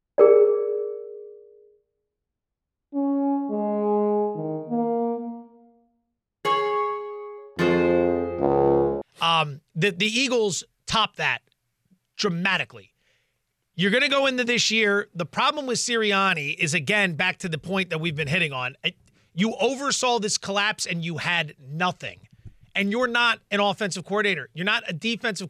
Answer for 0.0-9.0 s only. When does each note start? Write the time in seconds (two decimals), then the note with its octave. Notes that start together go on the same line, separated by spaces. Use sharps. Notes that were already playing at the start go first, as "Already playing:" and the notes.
0.18 G#4 A#4 D5
2.93 C#4
3.50 G#3
4.35 D#3
4.69 A#3
6.45 G#4 C#5
7.59 F2 F3 G#3 C5
8.40 C#2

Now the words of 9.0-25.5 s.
Um, the the Eagles topped that dramatically. You're going to go into this year. The problem with Sirianni is again back to the point that we've been hitting on. You oversaw this collapse and you had nothing. And you're not an offensive coordinator. You're not a defensive